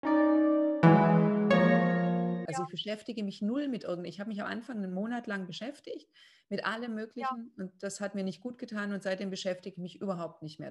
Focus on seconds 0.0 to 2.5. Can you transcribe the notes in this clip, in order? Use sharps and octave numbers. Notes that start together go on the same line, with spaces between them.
C#4 D#4 D5
E3 F#3 G#3
F3 A#3 C#5 A#6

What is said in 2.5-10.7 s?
Also ja. ich beschäftige mich null mit irgendeinem. Ich habe mich am Anfang einen Monat lang beschäftigt mit allem Möglichen ja. und das hat mir nicht gut getan und seitdem beschäftige ich mich überhaupt nicht mehr